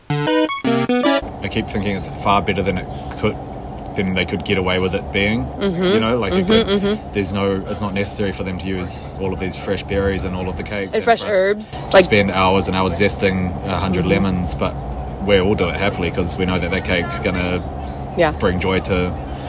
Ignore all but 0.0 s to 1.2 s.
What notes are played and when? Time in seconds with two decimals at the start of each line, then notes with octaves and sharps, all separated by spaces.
0.10 D3
0.27 D#4 B4
0.49 C#6
0.65 C3 A#3
0.89 B3
1.03 C#4 E4 D5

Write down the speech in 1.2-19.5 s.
I keep thinking it's far better than it could than they could get away with it being. Mm-hmm. You know, like it could, there's no it's not necessary for them to use all of these fresh berries and all of the cakes and fresh herbs, To like spend hours and hours zesting a 100 lemons, but we all do it happily because we know that that cake's gonna yeah, bring joy to